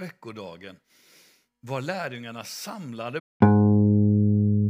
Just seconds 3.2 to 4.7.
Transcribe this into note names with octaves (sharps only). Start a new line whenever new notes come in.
G#2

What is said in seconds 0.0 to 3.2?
veckodagen var lärjungarna samlade